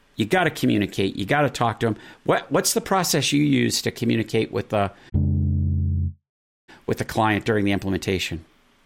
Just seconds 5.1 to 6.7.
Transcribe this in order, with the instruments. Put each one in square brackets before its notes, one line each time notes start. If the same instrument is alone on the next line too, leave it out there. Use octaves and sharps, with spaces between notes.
[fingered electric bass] F2 C#3 G#3 D4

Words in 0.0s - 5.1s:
you got to communicate. You got to talk to them. What, what's the process you use to communicate with the